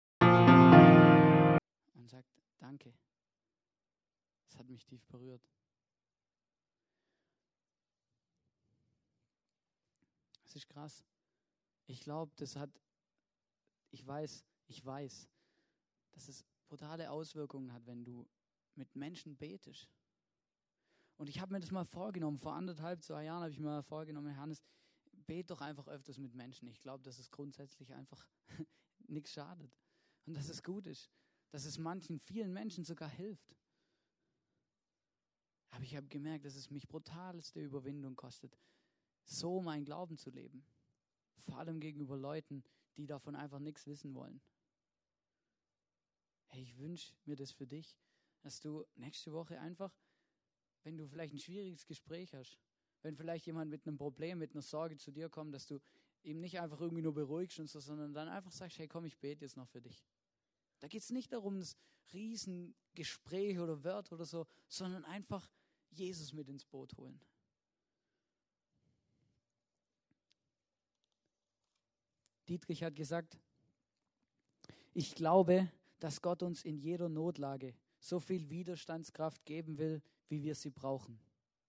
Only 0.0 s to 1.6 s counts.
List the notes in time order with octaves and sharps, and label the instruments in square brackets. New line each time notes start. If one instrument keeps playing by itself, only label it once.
[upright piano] A#2 [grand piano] F3
[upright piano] C3 [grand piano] F3
[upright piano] D#3 [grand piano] F4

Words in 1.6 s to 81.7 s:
und sagt, danke. Das hat mich tief berührt. Das ist krass. Ich glaube, das hat, ich weiß, ich weiß, dass es brutale Auswirkungen hat, wenn du mit Menschen betest. Und ich habe mir das mal vorgenommen, vor anderthalb, zwei Jahren habe ich mir mal vorgenommen, Hannes, bet doch einfach öfters mit Menschen. Ich glaube, dass es grundsätzlich einfach nichts schadet. Und dass es gut ist. Dass es manchen, vielen Menschen sogar hilft. Aber ich habe gemerkt, dass es mich brutalste Überwindung kostet, so mein Glauben zu leben. Vor allem gegenüber Leuten, die davon einfach nichts wissen wollen. Hey, ich wünsche mir das für dich, dass du nächste Woche einfach, wenn du vielleicht ein schwieriges Gespräch hast, wenn vielleicht jemand mit einem Problem, mit einer Sorge zu dir kommt, dass du ihm nicht einfach irgendwie nur beruhigst und so, sondern dann einfach sagst, hey komm, ich bete jetzt noch für dich. Da geht es nicht darum, das Riesengespräch oder Wörter oder so, sondern einfach Jesus mit ins Boot holen. Dietrich hat gesagt, ich glaube, dass Gott uns in jeder Notlage so viel Widerstandskraft geben will, wie wir sie brauchen.